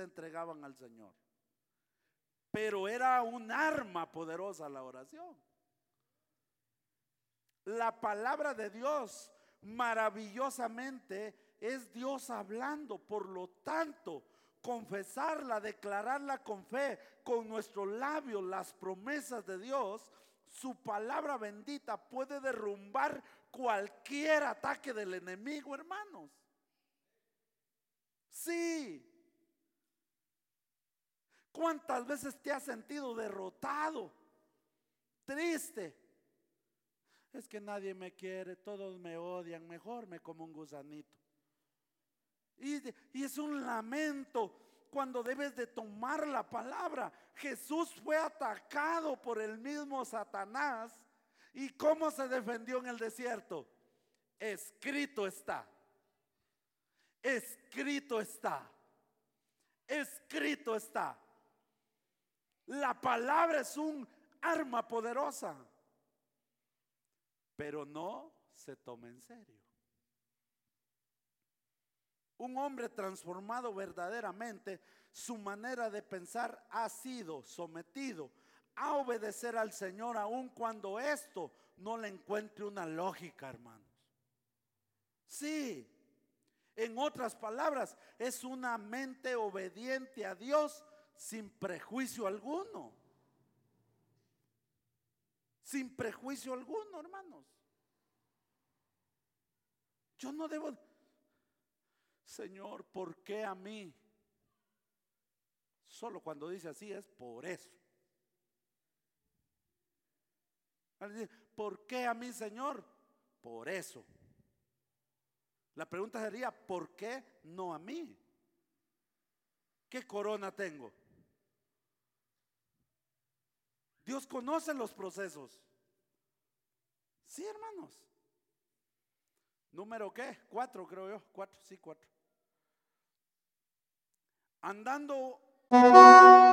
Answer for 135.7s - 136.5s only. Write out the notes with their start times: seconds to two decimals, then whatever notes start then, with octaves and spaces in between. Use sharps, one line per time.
135.72 B3
135.83 B3
135.93 F#4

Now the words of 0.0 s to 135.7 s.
entregaban al Señor. Pero era un arma poderosa la oración. La palabra de Dios maravillosamente es Dios hablando. Por lo tanto, confesarla, declararla con fe, con nuestros labios, las promesas de Dios, su palabra bendita puede derrumbar cualquier ataque del enemigo, hermanos. Sí. ¿Cuántas veces te has sentido derrotado? Triste. Es que nadie me quiere, todos me odian, mejor me como un gusanito. Y, es un lamento cuando debes de tomar la palabra. Jesús fue atacado por el mismo Satanás. ¿Y cómo se defendió en el desierto? Escrito está. Escrito está. Escrito está. La palabra es un arma poderosa, pero no se toma en serio. Un hombre transformado verdaderamente, su manera de pensar ha sido sometido a obedecer al Señor aun cuando esto no le encuentre una lógica, hermanos. Sí, en otras palabras, es una mente obediente a Dios sin prejuicio alguno. Sin prejuicio alguno, hermanos. Yo no debo... Señor, ¿por qué a mí? Solo cuando dice así es por eso. ¿Por qué a mí, Señor? Por eso. La pregunta sería, ¿por qué no a mí? ¿Qué corona tengo? Dios conoce los procesos. Sí, hermanos. Número qué? Cuatro, creo yo. Cuatro, sí, cuatro. Andando